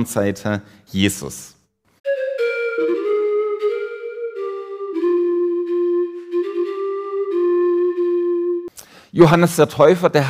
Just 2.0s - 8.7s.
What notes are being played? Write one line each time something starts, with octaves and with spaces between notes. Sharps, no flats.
C#5
C5
A#4
E4
F4
G4
G#4
G#4
A#4
G4
E4
F4
F4
F4
G4
F4
G4
F4
F4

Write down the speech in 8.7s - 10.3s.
Johannes der Täufer, der